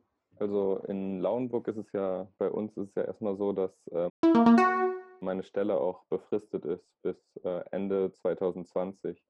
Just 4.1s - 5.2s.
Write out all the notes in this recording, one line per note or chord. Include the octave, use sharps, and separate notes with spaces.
E4
A#3
A#3
F#4